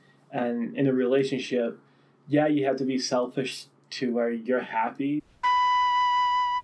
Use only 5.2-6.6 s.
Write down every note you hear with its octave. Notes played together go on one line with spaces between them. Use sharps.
B5